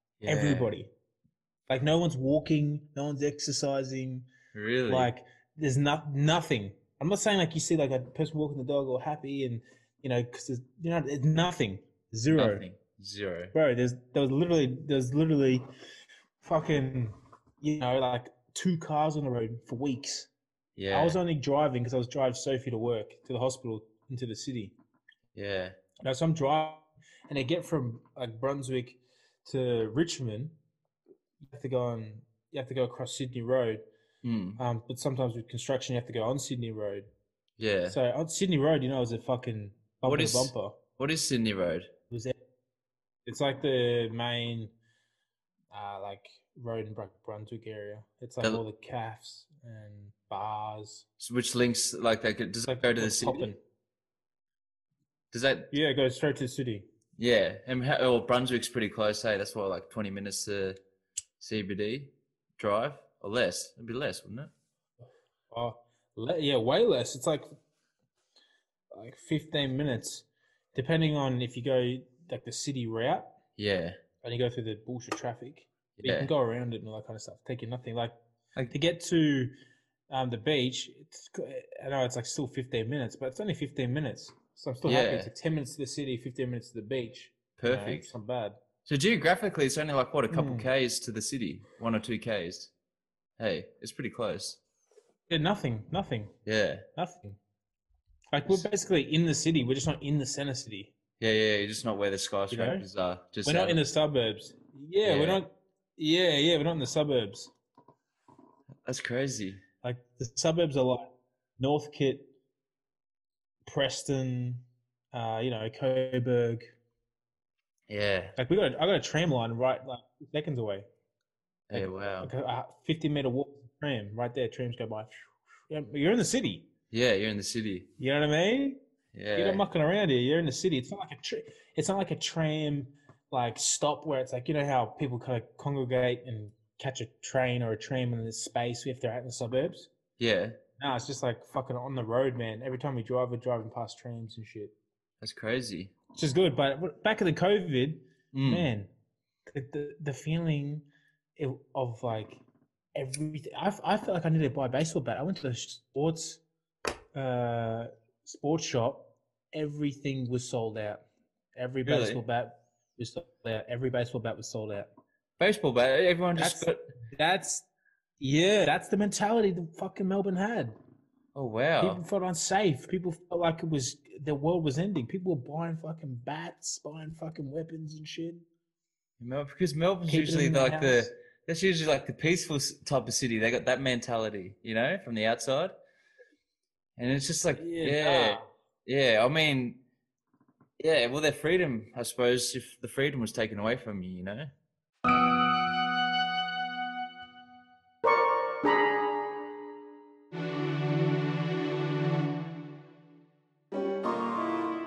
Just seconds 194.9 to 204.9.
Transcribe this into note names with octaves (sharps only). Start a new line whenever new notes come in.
F3 B3 F#5 D#6 E6 D7
A#4 C5 D5 C#6
D4 G#4 A#5 B5
D3 E3 D4 F#4
G3 C#4 G4
A#2 D3 A#3 F4 D#5 C6 C#6
E4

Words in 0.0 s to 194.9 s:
Yeah. Everybody. Like no one's walking, no one's exercising. Really? Like there's not nothing. I'm not saying like you see like a person walking the dog or happy and you know because you know it's nothing zero Nothing. Zero. bro. There's there was literally there's literally fucking you know like two cars on the road for weeks. Yeah. I was only driving because I was driving Sophie to work to the hospital into the city. Yeah. Now, so I'm driving, and I get from like Brunswick to Richmond. You have to go on. You have to go across Sydney Road. Hmm. Um, but sometimes with construction, you have to go on Sydney Road. Yeah. So on Sydney Road, you know, is a fucking bumper What is- bumper. what is Sydney Road? It was it's like the main, uh, like road in Brunswick area. It's like The- all the cafes and bars. Which links like that? Does It's it like go to the city? Does that? Yeah, it goes straight to the city. Yeah. And how, well, Brunswick's pretty close. Hey, that's what like twenty minutes to CBD drive or less. It'd be less, wouldn't it? Oh, le- yeah, way less. It's like like fifteen minutes, depending on if you go like the city route Yeah. and you go through the bullshit traffic. Yeah. You can go around it and all that kind of stuff. Take you nothing. Like Like- to get to um, the beach. It's I know it's like still fifteen minutes, but it's only fifteen minutes. So I'm still happy. Yeah. It's like ten minutes to the city, fifteen minutes to the beach. You know, Perfect. it's not bad. So geographically, it's only like what a couple Hmm. k's to the city, one or two k's. Hey, it's pretty close. Yeah, nothing, nothing, Yeah. nothing. Like we're basically in the city. We're just not in the center city. Yeah, yeah, you're just not where the skyscrapers are. Just We're not in the suburbs. Yeah, Yeah. we're not. Yeah, yeah, we're not in the suburbs. That's crazy. Like the suburbs are like Northcote, Preston, uh, you know, Coburg. Yeah. Like we got, a, I got a tram line right like seconds away. Yeah. Wow. Like a, fifty meter walk to tram right there. Trams go by. You're in the city. Yeah, you're in the city. You know what I mean? Yeah. You're not mucking around here. You're in the city. It's not like a tra- it's not like a tram like stop where it's like you know how people kind of congregate and catch a train or a tram in this space if they're out in the suburbs. Yeah. No, it's just like fucking on the road, man. Every time we drive, we're driving past trams and shit. That's crazy. Which is good. But back in the COVID, Mm. man, the, the, the feeling of like everything. I, I felt like I needed to buy a baseball bat. I went to the sports, uh, sports shop. Everything was sold out. Every Really? baseball bat was sold out. Every baseball bat was sold out. Baseball bat. Everyone just That's- got. That's, yeah, that's the mentality that fucking Melbourne had. Oh wow. People felt unsafe. People felt like it was the world was ending. People were buying fucking bats, buying fucking weapons and shit. Because Melbourne's Keep usually the like house. the that's usually like the peaceful type of city. They got that mentality, you know, from the outside, and it's just like yeah, yeah. I mean, yeah. Well, their freedom, I suppose, if the freedom was taken away from you, you know.